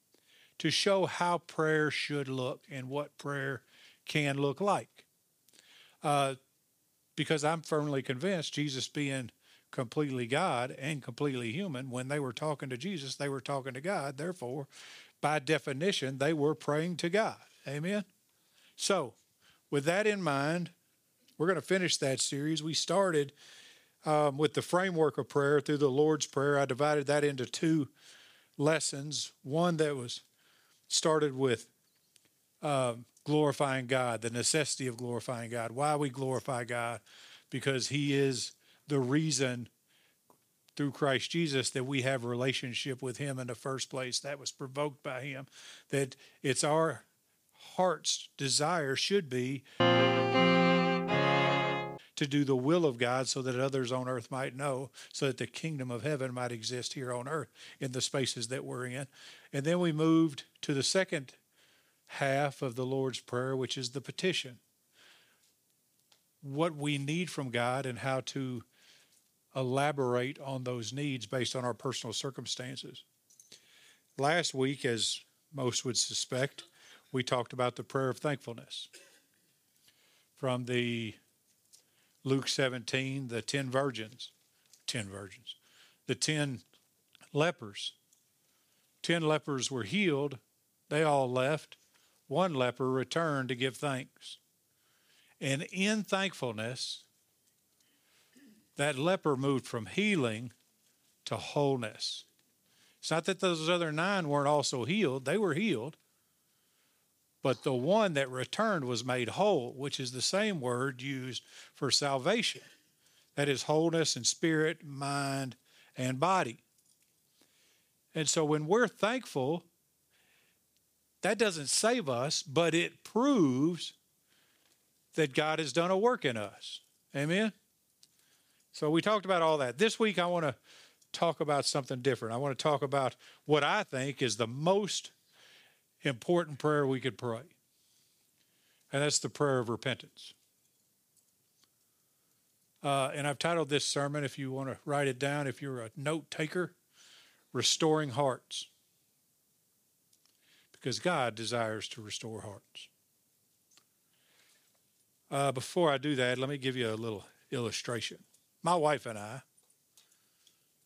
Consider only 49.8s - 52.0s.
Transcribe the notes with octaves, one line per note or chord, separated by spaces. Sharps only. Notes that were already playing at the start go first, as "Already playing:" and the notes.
Already playing: A#2 F3 C4
G4
F3 C4
C#3 F3 G#3 G#4